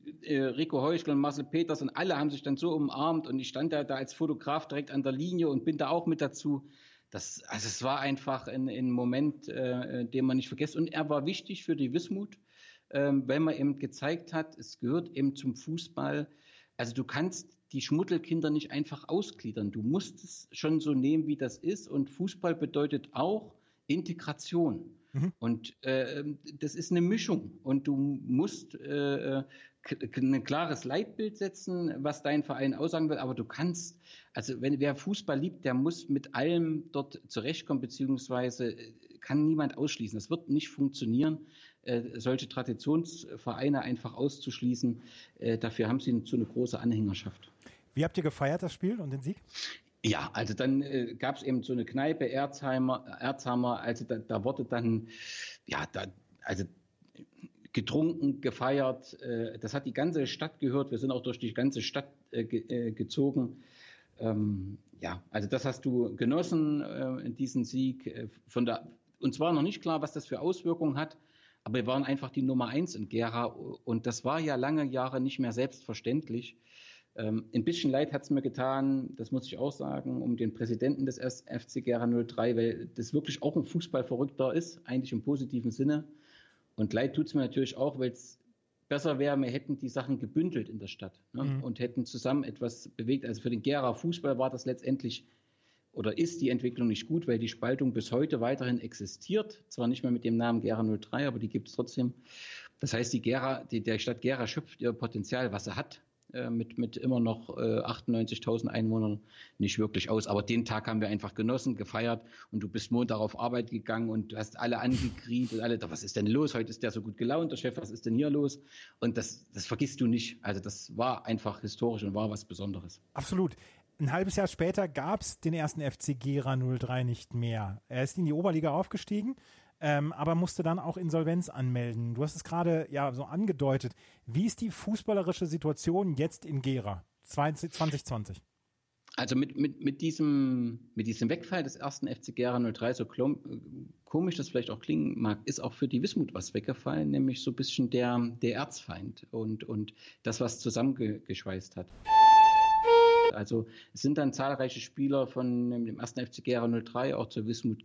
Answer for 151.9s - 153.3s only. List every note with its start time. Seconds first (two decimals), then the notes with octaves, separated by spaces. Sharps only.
152.09 A5
152.85 A#4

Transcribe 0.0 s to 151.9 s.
äh, Rico Heuschel und Marcel Peters und alle haben sich dann so umarmt und ich stand da, da als Fotograf direkt an der Linie und bin da auch mit dazu. Das, also es war einfach ein, ein Moment, äh, den man nicht vergisst. Und er war wichtig für die Wismut, äh, weil man eben gezeigt hat, es gehört eben zum Fußball. Also du kannst die Schmuddelkinder nicht einfach ausgliedern. Du musst es schon so nehmen, wie das ist. Und Fußball bedeutet auch, Integration. Mhm. Und äh, das ist eine Mischung. Und du musst äh, ein klares Leitbild setzen, was dein Verein aussagen will. Aber du kannst, also wenn wer Fußball liebt, der muss mit allem dort zurechtkommen, beziehungsweise äh, kann niemand ausschließen. Das wird nicht funktionieren, äh, solche Traditionsvereine einfach auszuschließen. Äh, dafür haben sie so eine große Anhängerschaft. Wie habt ihr gefeiert, das Spiel und den Sieg? Ja, also dann äh, gab es eben so eine Kneipe, Erzheimer, Erzhammer, also da, da wurde dann, ja, da, also getrunken, gefeiert. Äh, das hat die ganze Stadt gehört. Wir sind auch durch die ganze Stadt äh, ge, äh, gezogen. Ähm, ja, also das hast du genossen, äh, diesen Sieg. Äh, von der, uns war noch nicht klar, was das für Auswirkungen hat. Aber wir waren einfach die Nummer eins in Gera und das war ja lange Jahre nicht mehr selbstverständlich. Ähm, ein bisschen leid hat es mir getan, das muss ich auch sagen, um den Präsidenten des FC Gera 03, weil das wirklich auch ein Fußballverrückter ist, eigentlich im positiven Sinne. Und leid tut es mir natürlich auch, weil es besser wäre, wir hätten die Sachen gebündelt in der Stadt ne? mhm. und hätten zusammen etwas bewegt. Also für den Gera Fußball war das letztendlich oder ist die Entwicklung nicht gut, weil die Spaltung bis heute weiterhin existiert. Zwar nicht mehr mit dem Namen Gera 03, aber die gibt es trotzdem. Das heißt, die Gera, die, der Stadt Gera schöpft ihr Potenzial, was sie hat, mit, mit immer noch äh, 98.000 Einwohnern nicht wirklich aus. Aber den Tag haben wir einfach genossen, gefeiert und du bist Montag auf Arbeit gegangen und du hast alle angekriegt und alle, was ist denn los? Heute ist der so gut gelaunt, der Chef, was ist denn hier los? Und das, das vergisst du nicht. Also das war einfach historisch und war was Besonderes. Absolut. Ein halbes Jahr später gab es den ersten FC Gera 03 nicht mehr. Er ist in die Oberliga aufgestiegen, ähm, aber musste dann auch Insolvenz anmelden. Du hast es gerade ja so angedeutet. Wie ist die fußballerische Situation jetzt in Gera 2020? Also mit, mit, mit, diesem, mit diesem Wegfall des ersten FC Gera 03, so komisch das vielleicht auch klingen mag, ist auch für die Wismut was weggefallen, nämlich so ein bisschen der, der Erzfeind und, und das, was zusammengeschweißt hat.